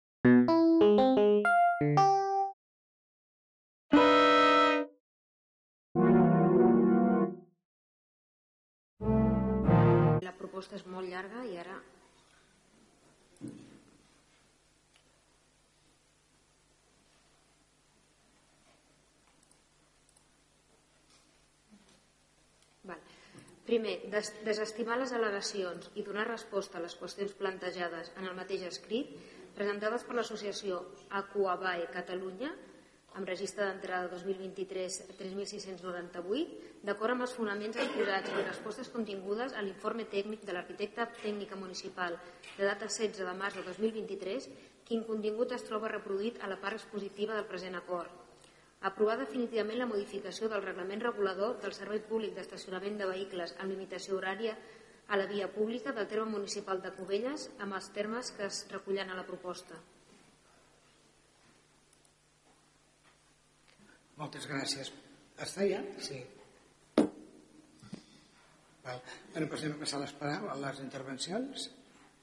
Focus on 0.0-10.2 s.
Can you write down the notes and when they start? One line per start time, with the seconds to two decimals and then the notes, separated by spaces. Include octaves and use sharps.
0.25 B2
0.48 E4
0.81 G#3
0.98 C4
1.17 G#3
1.45 F5
1.81 D3
1.97 G4
3.93 D4 D#4 B4 E5
5.95 E3 F#3 G3 A#3 F4 F#4
9.02 C2 A3
9.64 A#2 D#3 F3